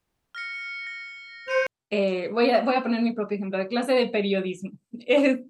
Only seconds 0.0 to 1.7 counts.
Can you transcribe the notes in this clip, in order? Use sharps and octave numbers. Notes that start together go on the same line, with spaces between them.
F6 A#6 C#7
A#6
C5 C#7 D#7 F7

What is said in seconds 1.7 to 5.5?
eh, voy, a, voy a poner mi propio ejemplo, de clase de periodismo. Este,